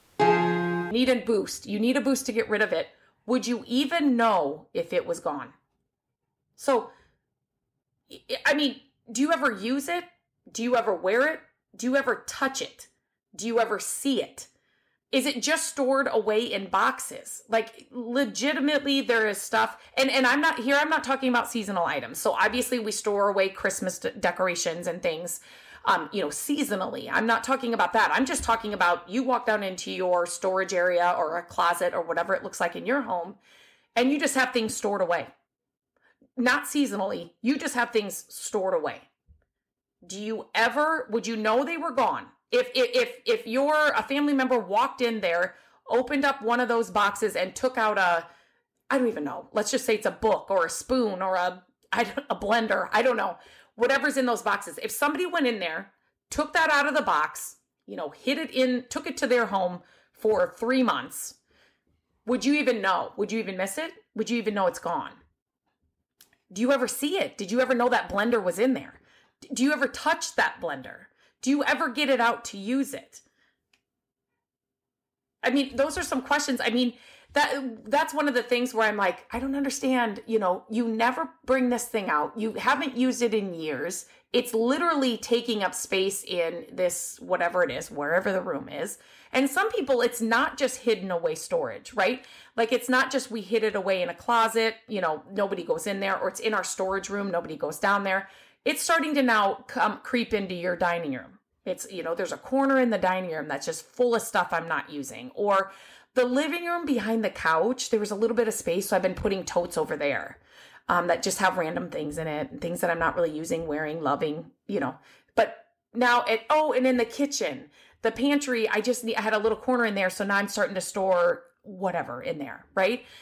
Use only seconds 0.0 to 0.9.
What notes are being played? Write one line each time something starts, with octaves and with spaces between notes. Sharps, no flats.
F3 G#4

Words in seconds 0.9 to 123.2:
need a boost you need a boost to get rid of it would you even know if it was gone so i mean do you ever use it do you ever wear it? Do you ever touch it? Do you ever see it? Is it just stored away in boxes? Like legitimately there is stuff and and i'm not here i'm not talking about seasonal items. So obviously we store away christmas decorations and things um, you know seasonally. I'm not talking about that. I'm just talking about you walk down into your storage area or a closet or whatever it looks like in your home and you just have things stored away. Not seasonally. You just have things stored away do you ever would you know they were gone if if if you're a family member walked in there, opened up one of those boxes and took out a I don't even know. Let's just say it's a book or a spoon or a I don't, a blender. I don't know. Whatever's in those boxes. If somebody went in there, took that out of the box, you know, hid it in, took it to their home for 3 months, would you even know? Would you even miss it? Would you even know it's gone? Do you ever see it? Did you ever know that blender was in there? Do you ever touch that blender? Do you ever get it out to use it? I mean, those are some questions. I mean, that that's one of the things where I'm like, I don't understand, you know, you never bring this thing out. You haven't used it in years. It's literally taking up space in this whatever it is, wherever the room is. And some people it's not just hidden away storage, right? Like it's not just we hid it away in a closet, you know, nobody goes in there or it's in our storage room, nobody goes down there it's starting to now come creep into your dining room. It's, you know, there's a corner in the dining room that's just full of stuff I'm not using. Or the living room behind the couch, there was a little bit of space, so I've been putting totes over there um, that just have random things in it and things that I'm not really using, wearing, loving, you know. But now it, oh, and in the kitchen, the pantry, I just need, I had a little corner in there, so now I'm starting to store whatever in there, right?